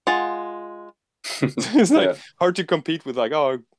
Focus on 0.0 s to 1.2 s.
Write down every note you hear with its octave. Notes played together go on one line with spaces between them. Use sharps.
G#3 F4 F#5